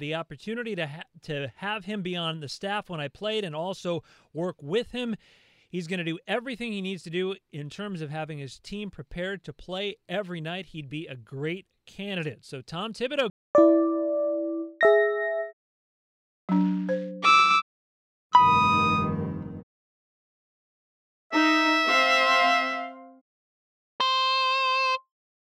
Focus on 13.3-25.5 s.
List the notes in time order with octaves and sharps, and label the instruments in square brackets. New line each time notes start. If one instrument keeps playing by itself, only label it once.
[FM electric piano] E4 D5
G#4 E5 A#6
[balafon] F#3 D4
C5
[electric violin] D6 E6
[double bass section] F1 G2 D#3 [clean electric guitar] B5 [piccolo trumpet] D#6
[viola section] D#4 [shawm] E5
[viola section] C4 F5 C6
[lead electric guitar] C5